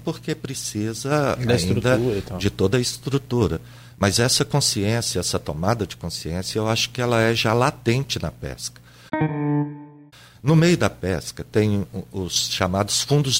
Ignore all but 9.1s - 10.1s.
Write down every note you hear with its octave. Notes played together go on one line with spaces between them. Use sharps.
D#4
D#3
D3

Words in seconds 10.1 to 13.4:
No meio da pesca tem os chamados fundos